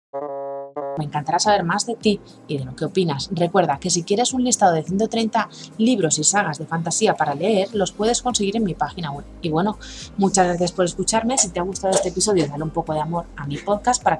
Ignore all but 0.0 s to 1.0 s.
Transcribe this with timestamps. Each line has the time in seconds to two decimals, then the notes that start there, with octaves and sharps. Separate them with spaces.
0.14 C#3
0.21 D3
0.28 C#3
0.76 D3
0.81 C#3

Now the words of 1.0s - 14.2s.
Me encantará saber más de ti y de lo que opinas. Recuerda que si quieres un listado de 130 libros y sagas de fantasía para leer, los puedes conseguir en mi página web. Y bueno, muchas gracias por escucharme. Si te ha gustado este episodio, dale un poco de amor a mi podcast para